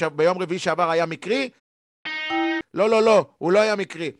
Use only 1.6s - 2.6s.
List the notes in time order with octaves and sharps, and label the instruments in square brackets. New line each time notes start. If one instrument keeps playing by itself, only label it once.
[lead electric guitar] D#4
[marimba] E4 G5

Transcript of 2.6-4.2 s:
לא, לא, לא, הוא לא היה מקרי.